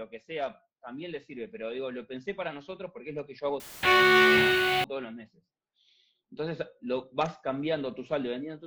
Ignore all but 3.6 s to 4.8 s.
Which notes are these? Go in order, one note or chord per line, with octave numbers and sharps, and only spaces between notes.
D2 F#4 D5
C#2 F#5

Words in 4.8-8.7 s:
todos los meses. Entonces, lo vas cambiando tu saldo y vendiendo tu